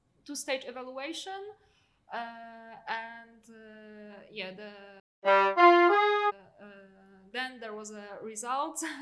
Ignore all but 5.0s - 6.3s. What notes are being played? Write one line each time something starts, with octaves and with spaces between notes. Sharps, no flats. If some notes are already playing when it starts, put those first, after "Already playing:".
G3
F4
G#4